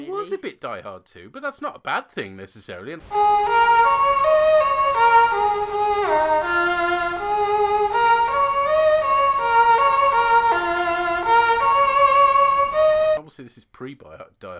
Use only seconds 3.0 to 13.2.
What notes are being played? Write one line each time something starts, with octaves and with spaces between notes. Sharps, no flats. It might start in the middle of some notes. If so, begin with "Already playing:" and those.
G#4
A#4
C#5
D#5
C#5
A#4
G#4
G#4
D#4
F4
G#4
A#4
C#5
D#5
C#5
A#4
C#5
A#4
F4
A#4
C#5
D#5